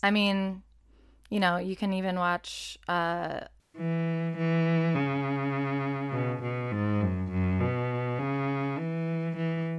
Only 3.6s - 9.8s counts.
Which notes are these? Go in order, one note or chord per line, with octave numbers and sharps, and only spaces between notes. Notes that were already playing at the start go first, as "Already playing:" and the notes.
E3
E3
C#3
B2
B2
G#2
F#2
F#2
B2
C#3
E3
E3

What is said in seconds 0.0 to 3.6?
I mean, you know, you can even watch uh,